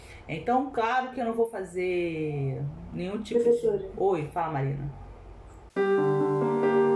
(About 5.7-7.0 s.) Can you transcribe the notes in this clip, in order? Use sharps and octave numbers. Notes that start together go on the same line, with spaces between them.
G3 G4
D3
D3
A#3
A#3 G4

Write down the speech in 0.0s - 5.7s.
Então, claro que eu não vou fazer nenhum tipo Professora. de. Oi, fala Marina.